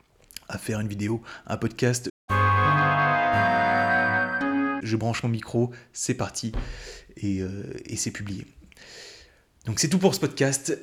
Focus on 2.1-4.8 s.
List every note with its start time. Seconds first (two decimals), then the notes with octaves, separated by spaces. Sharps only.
2.30 G2 B3 G#4 C5 C#6
2.65 D3 D#4 E5 F5
3.33 G#2 F#3 B3 G6
4.41 C#4 G#4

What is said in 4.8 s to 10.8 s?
Je branche mon micro, c'est parti et c'est publié. Donc c'est tout pour ce podcast.